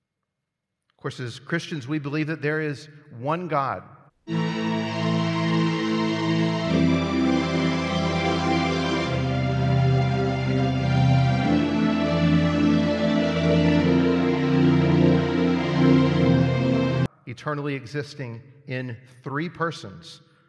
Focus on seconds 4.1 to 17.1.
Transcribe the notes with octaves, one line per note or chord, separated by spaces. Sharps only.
A2 E3 A3 E4 A#5
C6
C6
F2 E3 G3 C4 E4 D6
C6
G5
F5
E2 C3 G3
F5
G5
F2 E3 A3 D4 E5
E5
D5
A#4
F2 D3 F3 C4 E4
A#4
C5
F2 C3 E3 A#3 C5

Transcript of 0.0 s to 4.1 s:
Of course, as Christians, we believe that there is one God